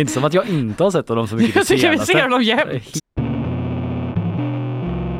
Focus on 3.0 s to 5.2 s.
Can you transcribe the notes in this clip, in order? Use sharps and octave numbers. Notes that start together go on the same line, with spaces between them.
D2 A#2 C#3
F2 B2
G#2 E3 F3
B2 D4
C2 F3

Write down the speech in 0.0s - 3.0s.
är inte som att jag inte har sett honom så mycket Jag det tycker vi senaste. ser dem jämt.